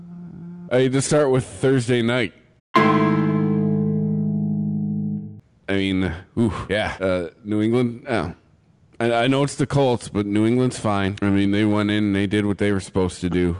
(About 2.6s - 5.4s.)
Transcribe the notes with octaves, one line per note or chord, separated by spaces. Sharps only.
G#2 D#3 A3 E4 C6